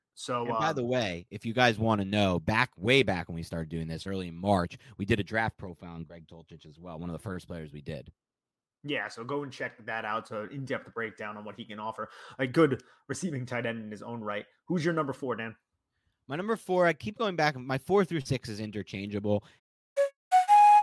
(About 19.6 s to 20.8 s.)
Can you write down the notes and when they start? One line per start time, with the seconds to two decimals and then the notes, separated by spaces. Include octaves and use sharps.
19.97 C#5
20.32 F#5
20.49 G#5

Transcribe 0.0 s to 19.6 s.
So, by uh, the way, if you guys want to know, back way back when we started doing this early in March, we did a draft profile on Greg Dulcich as well. One of the first players we did. Yeah, so go and check that out. So in-depth breakdown on what he can offer. A good receiving tight end in his own right. Who's your number four, Dan? My number four, I keep going back. My four through six is interchangeable,